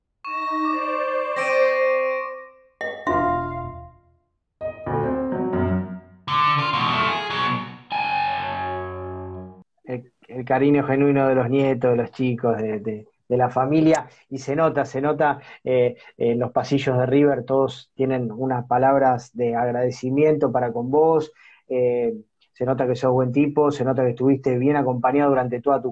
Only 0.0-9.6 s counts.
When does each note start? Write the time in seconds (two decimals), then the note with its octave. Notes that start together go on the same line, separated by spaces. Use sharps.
0.25 D#4 C#6 A#6 E7
0.65 C5 D5 D6
1.36 C4 A#6 D7 D#7
2.81 D#5
3.07 E1 D4 F4 E5 F5 C6
4.61 D#5
4.86 D2
5.04 C4
5.32 F#3
5.53 F#2
6.28 D3
6.59 F4
6.73 E2 B2
6.92 F3 A3
7.08 G#4
7.30 B2 F#3
7.92 F#2 G#5 A5